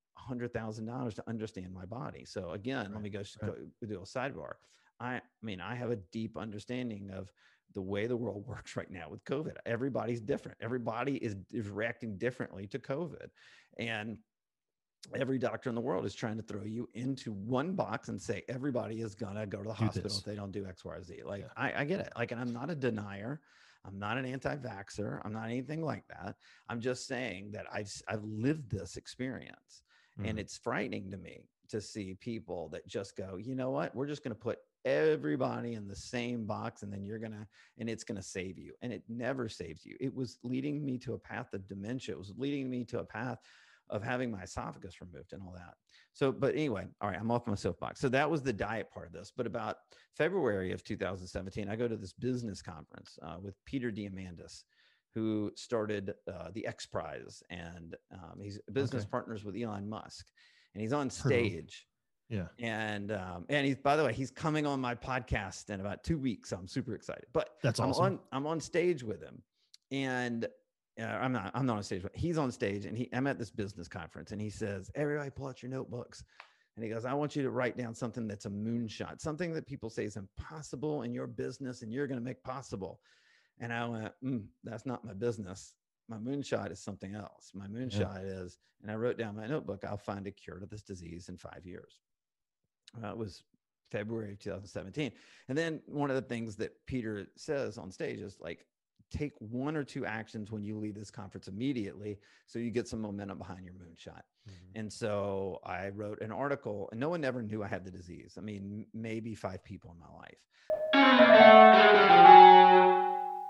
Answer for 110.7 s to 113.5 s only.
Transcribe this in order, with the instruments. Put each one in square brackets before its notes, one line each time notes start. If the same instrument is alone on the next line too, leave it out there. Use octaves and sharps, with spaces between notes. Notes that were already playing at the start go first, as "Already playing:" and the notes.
Already playing: [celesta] D#5
[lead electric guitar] C#4
C4
B3
[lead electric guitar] A#3 [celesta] D#5
[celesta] E5
[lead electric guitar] A3
[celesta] F#5
[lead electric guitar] G3
G#3
G3
[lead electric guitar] F3 [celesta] G5
[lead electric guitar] F#3 [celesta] G#5